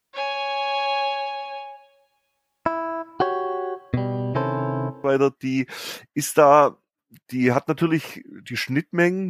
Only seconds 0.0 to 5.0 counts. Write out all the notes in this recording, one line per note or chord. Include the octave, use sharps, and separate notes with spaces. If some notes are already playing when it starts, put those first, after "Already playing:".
C#5 G#5
E4
F#4 G4 C#5
B2 G3
C3 D#3 C#4 E4 A4 C5